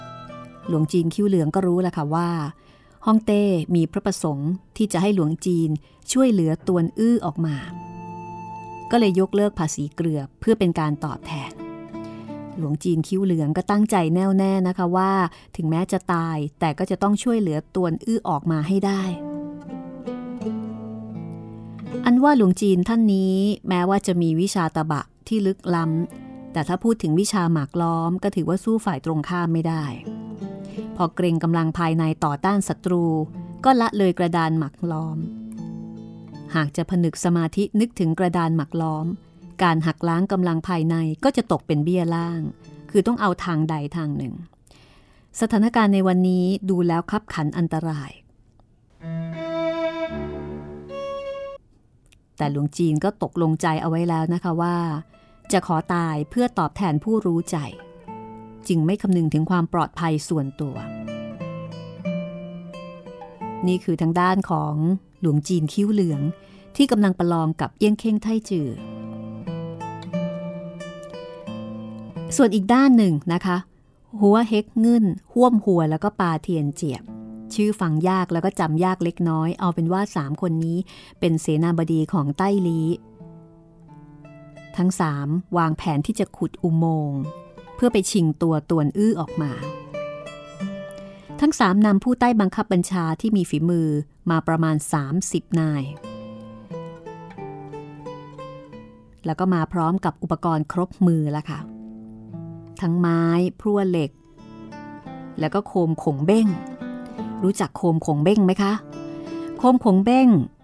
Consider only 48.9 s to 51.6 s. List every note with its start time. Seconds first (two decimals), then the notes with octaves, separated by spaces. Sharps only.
49.00 E3
49.34 E4
50.11 D2
50.90 C#5